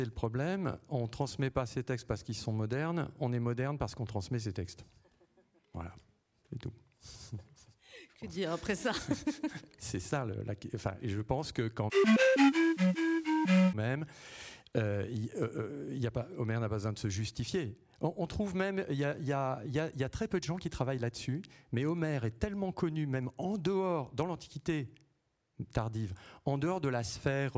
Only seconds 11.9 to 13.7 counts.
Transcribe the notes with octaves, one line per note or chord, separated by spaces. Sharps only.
G4
A3
C5
C#4
E4
F#3
E4
D#4
F#3